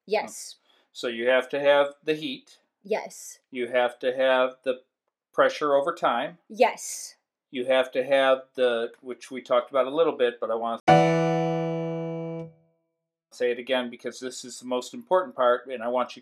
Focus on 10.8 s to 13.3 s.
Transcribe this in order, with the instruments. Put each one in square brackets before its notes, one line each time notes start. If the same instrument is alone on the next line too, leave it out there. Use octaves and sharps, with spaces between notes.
[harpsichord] E3 [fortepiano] D5 F#5